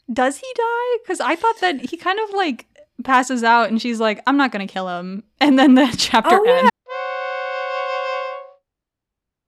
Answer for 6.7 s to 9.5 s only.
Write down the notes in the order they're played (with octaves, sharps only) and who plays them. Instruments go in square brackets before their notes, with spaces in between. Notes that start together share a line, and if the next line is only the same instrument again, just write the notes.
[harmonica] C5 C#5 F#5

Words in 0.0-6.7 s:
Does he die? Because I thought that he kind of like passes out and she's like, I'm not going to kill him. And then the chapter Oh ends.